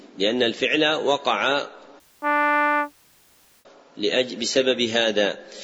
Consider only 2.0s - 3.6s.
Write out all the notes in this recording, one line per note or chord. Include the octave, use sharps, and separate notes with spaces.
D4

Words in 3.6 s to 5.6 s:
لأجل بسبب هذا.